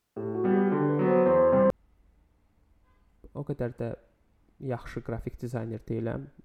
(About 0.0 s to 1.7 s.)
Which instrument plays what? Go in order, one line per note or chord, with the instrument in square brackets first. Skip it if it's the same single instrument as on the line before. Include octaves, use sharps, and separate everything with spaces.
[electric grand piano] A2 [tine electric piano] G4
[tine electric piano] F#4
[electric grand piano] G3 B3
[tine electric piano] G4
F#4
[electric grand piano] D3 [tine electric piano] G4
[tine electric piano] B4
[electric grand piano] F#3 B3
[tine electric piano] C5
[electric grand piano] E2 [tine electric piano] C5
[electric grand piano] C3 G3 [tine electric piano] C5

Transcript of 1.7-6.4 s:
O qədər də yaxşı qrafik dizayner deyiləm